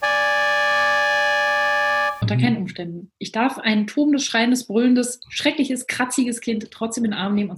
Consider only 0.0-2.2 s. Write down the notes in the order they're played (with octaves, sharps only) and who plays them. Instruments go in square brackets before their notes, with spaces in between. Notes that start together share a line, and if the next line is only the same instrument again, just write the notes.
[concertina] D5 G#5